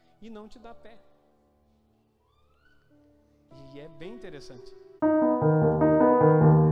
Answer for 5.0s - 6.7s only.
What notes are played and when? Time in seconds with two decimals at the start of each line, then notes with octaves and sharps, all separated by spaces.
5.02 D#4
5.22 B3
5.41 D#3
5.61 D#2
5.81 D#4
6.00 B3
6.21 D#3
6.41 D#2